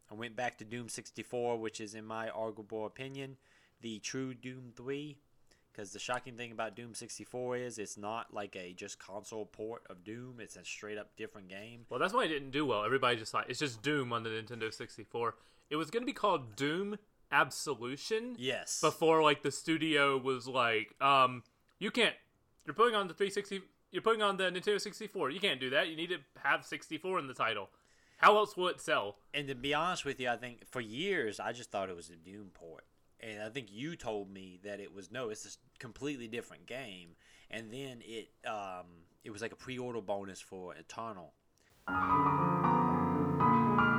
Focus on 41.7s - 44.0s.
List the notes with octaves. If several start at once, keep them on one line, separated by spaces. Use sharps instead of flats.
F#2 F6
D#6
D6
D3 B5 D#6
A#5 D6
F3
B3 A#5 D6
F#2
D3
A#2 B5 D#6
G#3
D6 F6